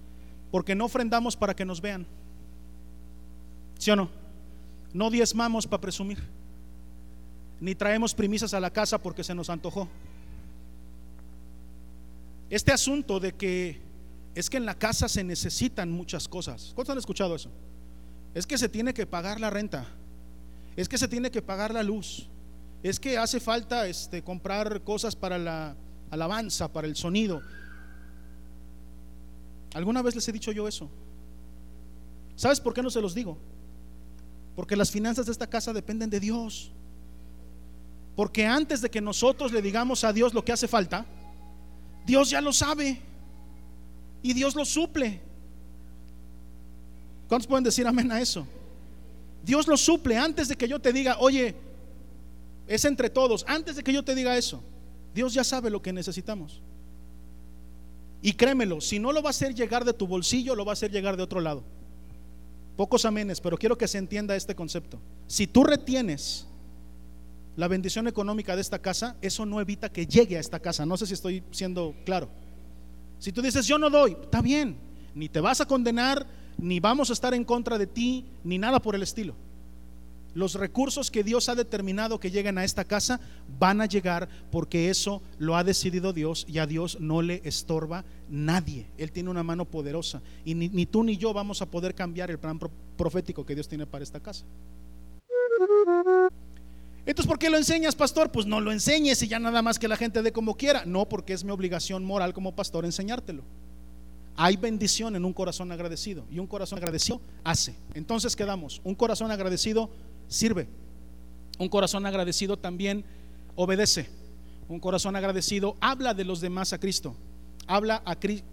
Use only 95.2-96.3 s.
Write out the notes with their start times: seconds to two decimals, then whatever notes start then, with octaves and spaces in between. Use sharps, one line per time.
95.31 B4
95.49 A#4
95.59 F#4
95.68 G#4
95.85 F4
96.04 F#4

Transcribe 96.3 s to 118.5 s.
Entonces, ¿por qué lo enseñas, pastor? Pues no lo enseñes y ya nada más que la gente dé como quiera. No, porque es mi obligación moral como pastor enseñártelo. Hay bendición en un corazón agradecido y un corazón agradecido hace. Entonces quedamos, un corazón agradecido sirve. Un corazón agradecido también obedece. Un corazón agradecido habla de los demás a Cristo. Habla a,